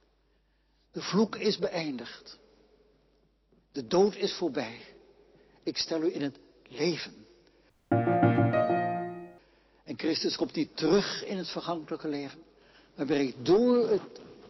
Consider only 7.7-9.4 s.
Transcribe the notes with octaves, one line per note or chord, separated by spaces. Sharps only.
A#2
F3
A#2
A#2
D#5
F3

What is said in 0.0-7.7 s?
De vloek is beëindigd. De dood is voorbij. Ik stel u in het leven.